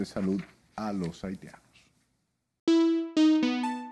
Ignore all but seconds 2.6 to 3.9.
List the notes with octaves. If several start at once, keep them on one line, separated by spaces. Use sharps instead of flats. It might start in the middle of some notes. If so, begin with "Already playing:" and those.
E4
D#4
B3
A5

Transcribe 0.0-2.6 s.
salud a los haitianos.